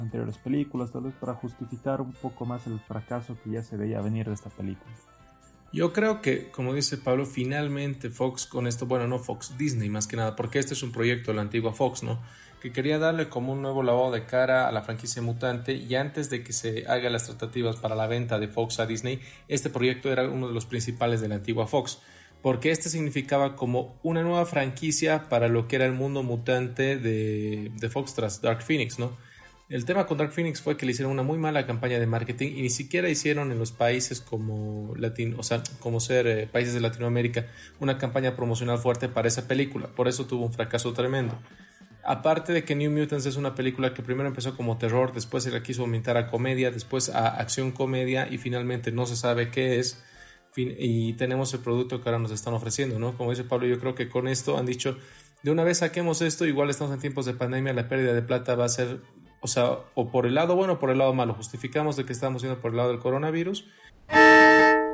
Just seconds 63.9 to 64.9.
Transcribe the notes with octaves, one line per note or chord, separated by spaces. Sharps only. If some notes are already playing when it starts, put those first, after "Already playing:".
D#4 A4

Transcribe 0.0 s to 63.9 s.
anteriores películas, tal vez para justificar un poco más el fracaso que ya se veía venir de esta película. Yo creo que, como dice Pablo, finalmente Fox con esto, bueno, no Fox, Disney más que nada, porque este es un proyecto de la antigua Fox, ¿no? Que quería darle como un nuevo lavado de cara a la franquicia mutante y antes de que se hagan las tratativas para la venta de Fox a Disney, este proyecto era uno de los principales de la antigua Fox, porque este significaba como una nueva franquicia para lo que era el mundo mutante de, de Fox tras Dark Phoenix, ¿no? El tema con Dark Phoenix fue que le hicieron una muy mala campaña de marketing y ni siquiera hicieron en los países como o sea, como ser eh, países de Latinoamérica, una campaña promocional fuerte para esa película. Por eso tuvo un fracaso tremendo. Aparte de que New Mutants es una película que primero empezó como terror, después se la quiso aumentar a comedia, después a acción comedia y finalmente no se sabe qué es. Y tenemos el producto que ahora nos están ofreciendo, ¿no? Como dice Pablo, yo creo que con esto han dicho, de una vez saquemos esto, igual estamos en tiempos de pandemia, la pérdida de plata va a ser o sea, o por el lado bueno o por el lado malo. Justificamos de que estamos yendo por el lado del coronavirus